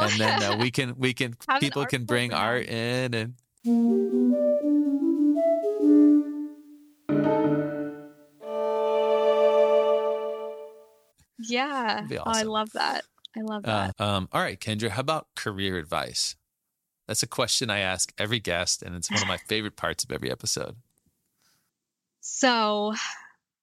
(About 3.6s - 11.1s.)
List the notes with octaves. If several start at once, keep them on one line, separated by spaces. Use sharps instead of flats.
A#3
G4
B3
D5
D4
C#4
E4
D4
E5
G#4
D4
D3 G#3
D#4 A4
D3
A3 D5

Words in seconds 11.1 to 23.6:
yeah. Awesome. Oh, I love that. I love uh, that. Uh, um, all right, Kendra, how about career advice? That's a question I ask every guest, and it's one of my favorite parts of every episode. So,